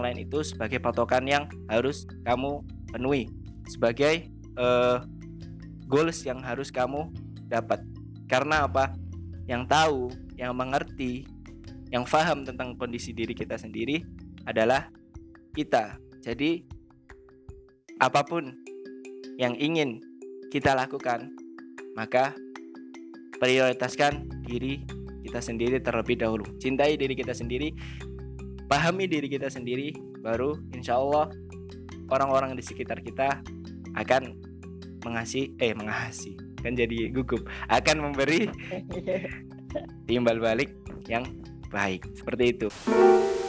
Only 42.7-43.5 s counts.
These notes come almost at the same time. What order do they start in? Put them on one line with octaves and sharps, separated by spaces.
A3 A#4 F#4 G4